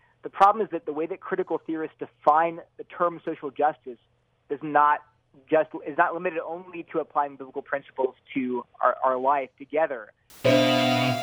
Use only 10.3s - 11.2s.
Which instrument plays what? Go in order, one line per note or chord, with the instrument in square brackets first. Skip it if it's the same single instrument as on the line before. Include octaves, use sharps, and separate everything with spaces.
[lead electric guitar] B2 [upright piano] D4 C5 [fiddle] E5 F5